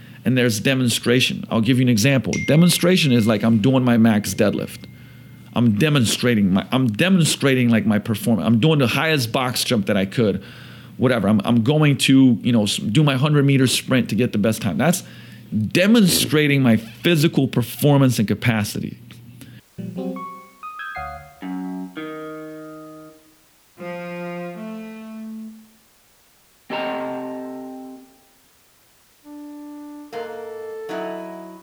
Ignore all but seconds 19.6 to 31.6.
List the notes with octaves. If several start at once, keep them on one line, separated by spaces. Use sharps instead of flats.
A#2 F3 G3
F#3 G3 C4 F#4
C#6
D#6
D#6 E6 G6 G#6
D2 C#5 F5 F#5 D#6 C7
F#2
D#3
F3
A3
C4 G4 A4 D#5 A5 A#5
D4
G#2 A#3 A4
F#3 D#4 E4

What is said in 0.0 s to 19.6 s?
and there's demonstration. I'll give you an example. Demonstration is like I'm doing my max deadlift. I'm demonstrating my I'm demonstrating like my performance. I'm doing the highest box jump that I could. Whatever. I'm I'm going to, you know, do my 100 meter sprint to get the best time. That's demonstrating my physical performance and capacity.